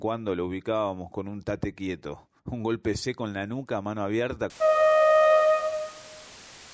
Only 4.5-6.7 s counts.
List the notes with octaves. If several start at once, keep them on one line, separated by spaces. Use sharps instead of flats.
D#5